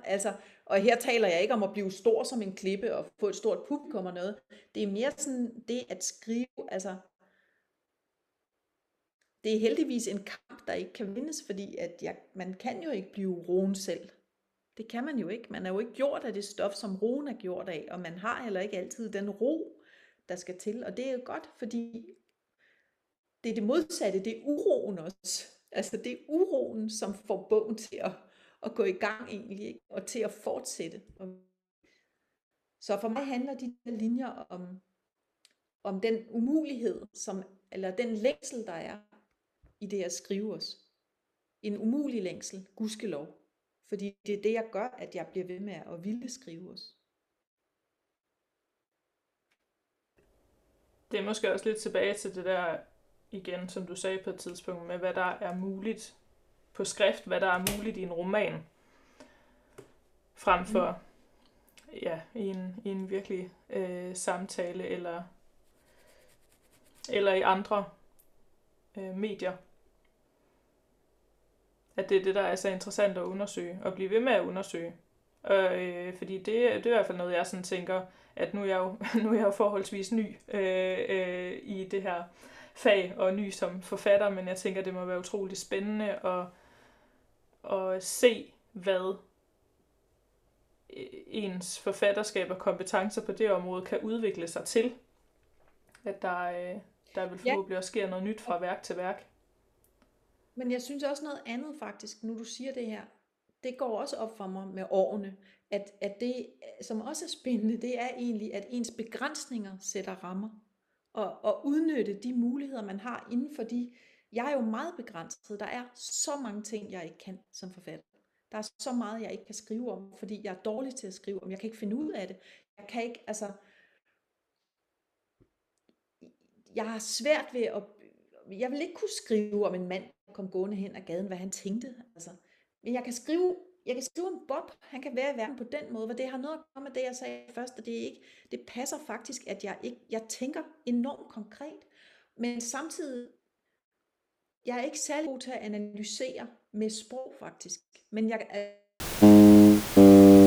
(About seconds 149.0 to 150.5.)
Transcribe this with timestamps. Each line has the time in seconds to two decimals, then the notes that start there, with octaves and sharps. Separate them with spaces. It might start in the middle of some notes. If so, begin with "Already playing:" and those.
149.22 G#2
149.97 G2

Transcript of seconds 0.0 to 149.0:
Altså, og her taler jeg ikke om at blive stor som en klippe og få et stort publikum og noget. Det er mere sådan det at skrive, altså det er heldigvis en kamp, der ikke kan vindes, fordi at jeg, man kan jo ikke blive roen selv. Det kan man jo ikke. Man er jo ikke gjort af det stof, som roen er gjort af, og man har heller ikke altid den ro, der skal til. Og det er jo godt, fordi det er det modsatte, det er uroen også. Altså det er uroen, som får bogen til at, at gå i gang egentlig, ikke? og til at fortsætte. Så for mig handler de der linjer om, om den umulighed, som, eller den længsel, der er i det at skrive os. En umulig længsel, gudskelov. Fordi det er det, jeg gør, at jeg bliver ved med at ville skrive os. Det er måske også lidt tilbage til det der igen, som du sagde på et tidspunkt, med hvad der er muligt på skrift, hvad der er muligt i en roman, frem for mm. ja, i, en, i en virkelig øh, samtale eller, eller i andre øh, medier at det er det, der er så interessant at undersøge, og blive ved med at undersøge. Og, øh, fordi det, det er i hvert fald noget, jeg sådan tænker, at nu er jeg jo, nu er jeg jo forholdsvis ny øh, øh, i det her fag, og ny som forfatter, men jeg tænker, det må være utrolig spændende at, at se, hvad ens forfatterskab og kompetencer på det område kan udvikle sig til. At der, øh, der vil forhåbentlig også ske noget nyt fra værk til værk. Men jeg synes også noget andet faktisk, nu du siger det her, det går også op for mig med årene, at, at det, som også er spændende, det er egentlig, at ens begrænsninger sætter rammer. Og, og udnytte de muligheder, man har inden for de... Jeg er jo meget begrænset. Der er så mange ting, jeg ikke kan som forfatter. Der er så meget, jeg ikke kan skrive om, fordi jeg er dårlig til at skrive om. Jeg kan ikke finde ud af det. Jeg kan ikke, altså... Jeg har svært ved at... Jeg vil ikke kunne skrive om en mand, kom gående hen ad gaden, hvad han tænkte. Altså. Men jeg kan skrive jeg kan skrive om Bob, han kan være i verden på den måde, hvor det har noget at gøre med det, jeg sagde først, og det, er ikke, det passer faktisk, at jeg, ikke, jeg tænker enormt konkret, men samtidig, jeg er ikke særlig god til at analysere med sprog faktisk, men jeg er